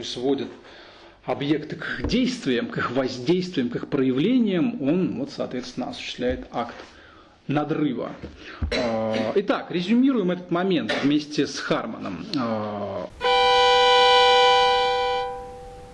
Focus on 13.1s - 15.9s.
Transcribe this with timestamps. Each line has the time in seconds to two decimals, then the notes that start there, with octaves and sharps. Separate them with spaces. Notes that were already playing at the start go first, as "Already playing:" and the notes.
13.22 B4 G5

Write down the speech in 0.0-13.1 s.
сводит объекты к их действиям, к их воздействиям, к их проявлениям, он, вот, соответственно, осуществляет акт надрыва. Э, итак, резюмируем этот момент вместе с Харманом. Э,